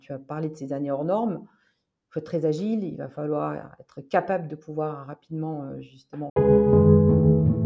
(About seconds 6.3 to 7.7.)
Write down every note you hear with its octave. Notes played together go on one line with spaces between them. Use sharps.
D#2 C#3 G#3 G#4 B4
F#2 D#3 G#3
E2 D#3 A3
A2 E3 A3